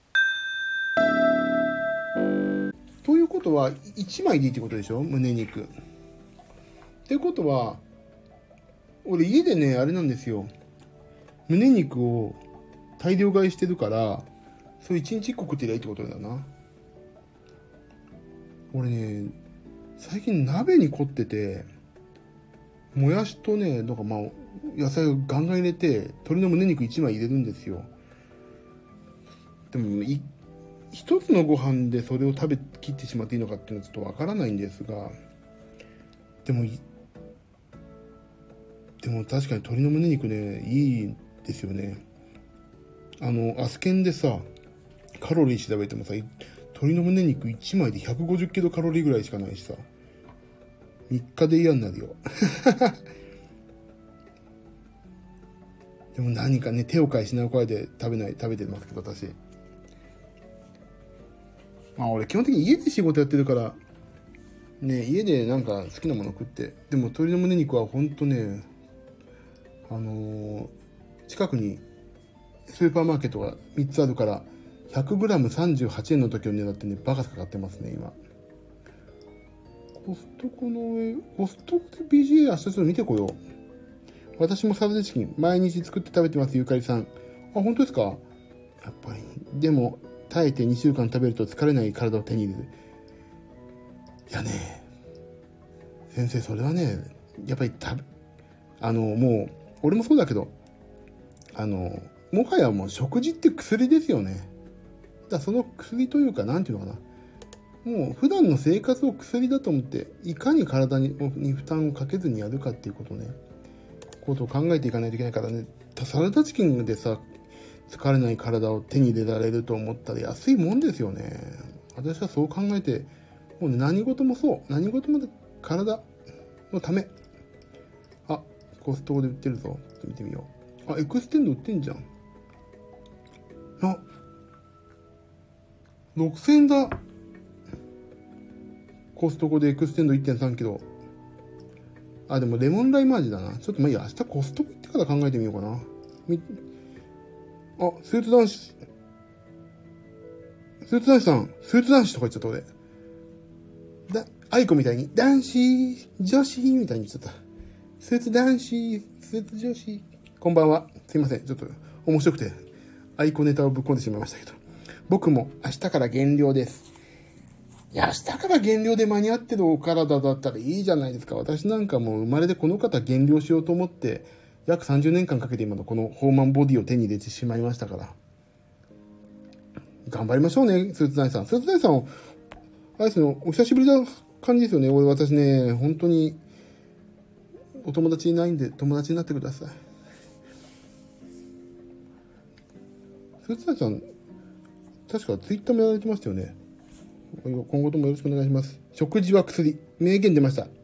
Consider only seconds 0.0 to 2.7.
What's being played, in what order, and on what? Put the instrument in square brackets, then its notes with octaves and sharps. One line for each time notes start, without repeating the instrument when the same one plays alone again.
[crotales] G6
[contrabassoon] D1 [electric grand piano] E5
[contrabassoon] G1